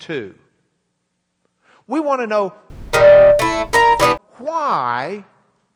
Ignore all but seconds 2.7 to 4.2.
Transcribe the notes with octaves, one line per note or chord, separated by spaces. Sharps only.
A#2 D#3 G3
A3 E4
E4 A#4 A#5
E3 G3 B3 D4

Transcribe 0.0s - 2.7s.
to. We want to know